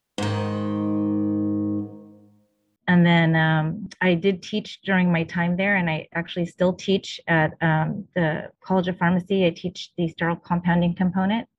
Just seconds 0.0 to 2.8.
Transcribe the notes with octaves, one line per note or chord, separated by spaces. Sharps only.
G#2 D#3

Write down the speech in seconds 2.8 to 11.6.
And then um, I did teach during my time there, and I actually still teach at um, the College of Pharmacy. I teach the sterile compounding component.